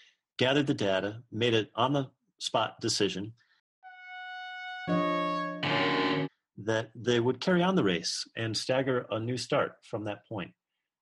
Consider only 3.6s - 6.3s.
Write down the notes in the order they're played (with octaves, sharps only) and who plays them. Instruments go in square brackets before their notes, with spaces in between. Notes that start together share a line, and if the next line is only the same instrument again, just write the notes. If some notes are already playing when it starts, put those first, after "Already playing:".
[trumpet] F#5
[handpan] F3 D4 D#5 [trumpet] C#5
[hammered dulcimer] F#2 A#3 C#4 [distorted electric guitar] A2 D3 [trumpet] G4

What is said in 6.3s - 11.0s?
that they would carry on the race and stagger a new start from that point.